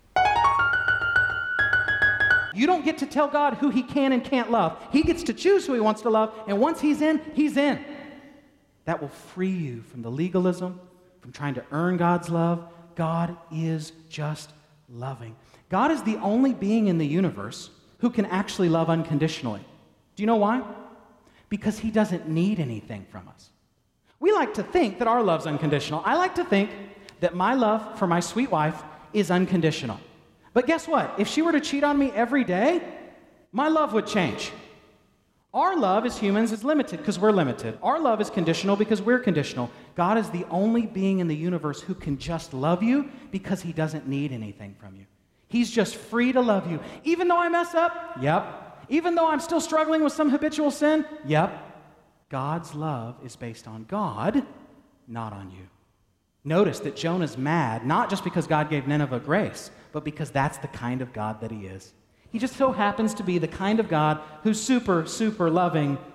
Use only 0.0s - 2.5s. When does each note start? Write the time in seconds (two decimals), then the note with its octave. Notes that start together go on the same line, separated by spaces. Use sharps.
0.16 F#5
0.25 G#5
0.36 A#5
0.44 C#6
0.59 F6
0.73 F#6
0.88 F#6
1.01 F6
1.16 F#6
1.30 F6
1.59 G#6
1.73 F#6
1.88 G#6
2.02 G#6
2.20 G#6
2.30 F#6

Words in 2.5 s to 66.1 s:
You don't get to tell God who he can and can't love. He gets to choose who he wants to love, and once he's in, he's in. That will free you from the legalism, from trying to earn God's love. God is just loving. God is the only being in the universe who can actually love unconditionally. Do you know why? Because he doesn't need anything from us. We like to think that our love's unconditional. I like to think that my love for my sweet wife is unconditional. But guess what? If she were to cheat on me every day, my love would change. Our love as humans is limited because we're limited. Our love is conditional because we're conditional. God is the only being in the universe who can just love you because he doesn't need anything from you. He's just free to love you. Even though I mess up? Yep. Even though I'm still struggling with some habitual sin? Yep. God's love is based on God, not on you. Notice that Jonah's mad, not just because God gave Nineveh grace, but because that's the kind of God that he is. He just so happens to be the kind of God who's super, super loving